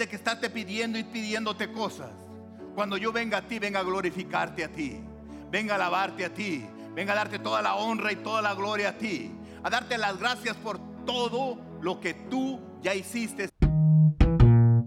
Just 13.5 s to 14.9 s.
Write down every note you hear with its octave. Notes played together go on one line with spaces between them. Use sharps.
D#3
E3
A#2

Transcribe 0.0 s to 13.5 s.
de que estarte pidiendo y pidiéndote cosas, cuando yo venga a ti, venga a glorificarte a ti. Venga a alabarte a ti. Venga a darte toda la honra y toda la gloria a ti. A darte las gracias por todo lo que tú ya hiciste